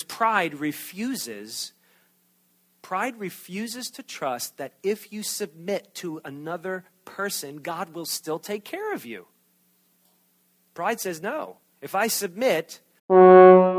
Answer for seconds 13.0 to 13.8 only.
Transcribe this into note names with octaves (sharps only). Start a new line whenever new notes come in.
F#3